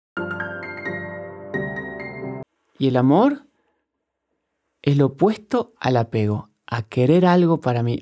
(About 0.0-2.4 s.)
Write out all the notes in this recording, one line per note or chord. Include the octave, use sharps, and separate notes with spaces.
G2 F3 F6
F6
G6
C7
C7
G2 F3 A#6
D2 C3 G3 A#6
A#6
C7
C3 G3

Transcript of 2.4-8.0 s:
y el amor es lo opuesto al apego, a querer algo para mí.